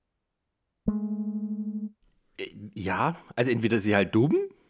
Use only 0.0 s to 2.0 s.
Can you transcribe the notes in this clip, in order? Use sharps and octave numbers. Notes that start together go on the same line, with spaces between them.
G#3 A3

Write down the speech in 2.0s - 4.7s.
äh, ja, also entweder sie halt dumm